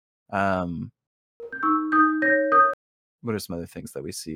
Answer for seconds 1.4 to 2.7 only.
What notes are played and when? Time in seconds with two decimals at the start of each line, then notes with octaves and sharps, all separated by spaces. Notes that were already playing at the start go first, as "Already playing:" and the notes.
Already playing: A#4
1.52 G6
1.63 D#4 C#6 E6
1.92 D#4 D#6 G6
2.22 C#5 G6 A#6
2.52 A#4 D#6 G6